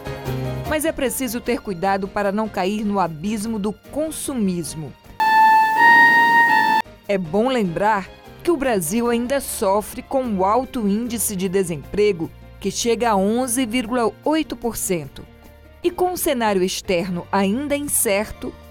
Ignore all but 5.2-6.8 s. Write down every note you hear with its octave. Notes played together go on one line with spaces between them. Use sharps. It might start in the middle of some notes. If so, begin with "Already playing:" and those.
Already playing: A5
A#5
A5